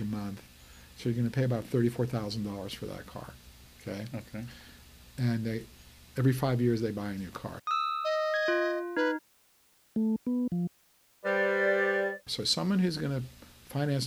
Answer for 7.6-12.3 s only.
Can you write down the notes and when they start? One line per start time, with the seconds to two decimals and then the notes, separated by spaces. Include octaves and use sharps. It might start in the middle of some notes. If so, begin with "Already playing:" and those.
7.67 D#6 E6
8.04 D#5
8.34 G#6
8.48 F4
8.97 D#4 B4
9.96 A3
10.26 B3
10.52 F3
11.25 G3 B4 C5 D5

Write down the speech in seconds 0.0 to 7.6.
month. So you're going to pay about $34,000 for that car. Okay? Okay. and they every five years they buy a new car.